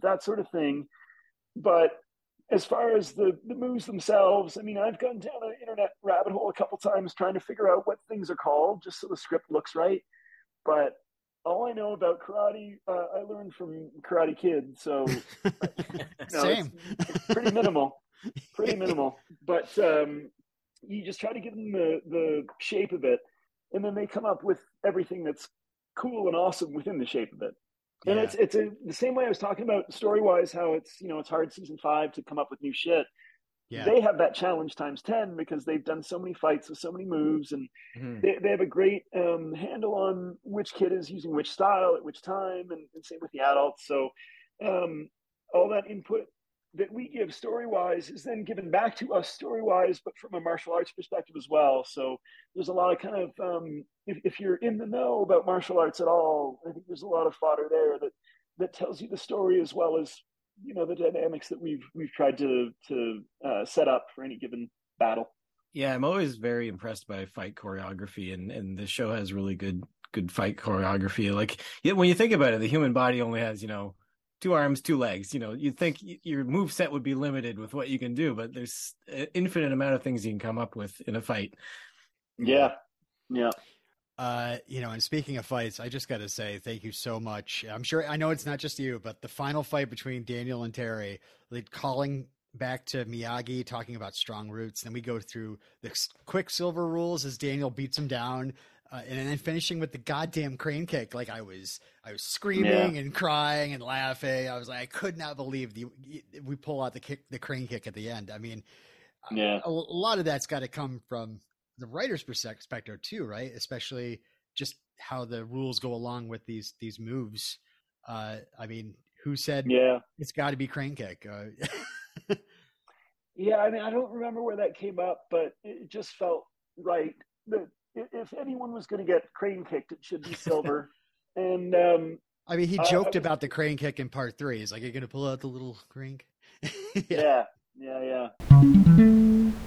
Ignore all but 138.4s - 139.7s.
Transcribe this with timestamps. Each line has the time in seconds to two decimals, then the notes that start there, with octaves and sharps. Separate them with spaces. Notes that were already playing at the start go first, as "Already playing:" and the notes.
138.50 C#3
138.62 C#4
138.74 G3
138.86 E3
138.98 A3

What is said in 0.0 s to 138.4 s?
that sort of thing. But as far as the, the moves themselves, I mean, I've gone down an internet rabbit hole a couple times trying to figure out what things are called just so the script looks right. But all I know about karate, uh, I learned from Karate Kid. So no, same. It's, it's pretty minimal, pretty minimal. But um, you just try to give them the the shape of it, and then they come up with everything that's cool and awesome within the shape of it. And Yeah. it's it's a, the same way I was talking about story wise, how it's you know it's hard season five to come up with new shit. Yeah. They have that challenge times ten because they've done so many fights with so many moves, and Mhm. they, they have a great um, handle on which kid is using which style at which time, and, and same with the adults. So um, all that input that we give story wise is then given back to us story wise, but from a martial arts perspective as well. So there's a lot of kind of um, if, if you're in the know about martial arts at all, I think there's a lot of fodder there that that tells you the story as well as you know the dynamics that we've we've tried to to uh, set up for any given battle. Yeah, I'm always very impressed by fight choreography, and and the show has really good good fight choreography. Like when you think about it, the human body only has you know two arms, two legs. You know, you'd think your move set would be limited with what you can do, but there's an infinite amount of things you can come up with in a fight. Yeah, yeah. Uh, you know, and speaking of fights, I just got to say thank you so much. I'm sure I know it's not just you, but the final fight between Daniel and Terry, like calling back to Miyagi, talking about strong roots. Then we go through the Quicksilver rules as Daniel beats him down, uh, and then finishing with the goddamn crane kick. Like I was, I was screaming Yeah. and crying and laughing. I was like, I could not believe the we pull out the kick, the crane kick at the end. I mean, Yeah. a, a lot of that's got to come from the writer's perspective too, right? Especially just how the rules go along with these these moves. Uh, I mean, who said Yeah. it's got to be crane kick? Uh, Yeah. I mean, I don't remember where that came up, but it just felt right that if anyone was going to get crane kicked, it should be silver. and um, I mean, he Uh, joked was- about the crane kick in part three. He's like, "You're going to pull out the little crane." yeah. yeah, yeah.